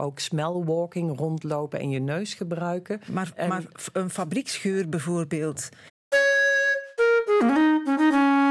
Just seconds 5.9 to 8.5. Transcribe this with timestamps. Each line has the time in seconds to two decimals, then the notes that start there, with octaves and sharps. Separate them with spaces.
6.12 C#5
6.98 A#4
7.27 G#4
7.41 A#3
7.49 C#4
7.56 D#4
7.86 C#4
7.98 D#4
8.12 C#4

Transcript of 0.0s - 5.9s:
ook smellwalking, rondlopen en je neus gebruiken. Maar, maar een fabrieksgeur bijvoorbeeld,